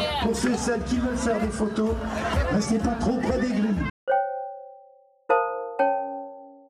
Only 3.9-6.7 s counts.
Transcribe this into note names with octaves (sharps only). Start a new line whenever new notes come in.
C5 C#5 G5
E4 A#4 C5 F5 A5 D#6
C#4 C#5 G5 A5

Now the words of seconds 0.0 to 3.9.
Pour ceux et celles qui veulent faire des photos, restez pas trop près des grilles.